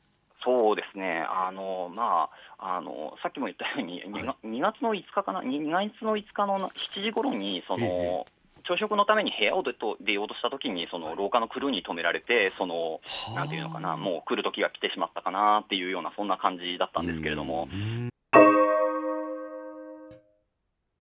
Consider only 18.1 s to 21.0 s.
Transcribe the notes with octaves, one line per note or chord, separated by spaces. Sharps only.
D#4 C5 D#5 C#6 E7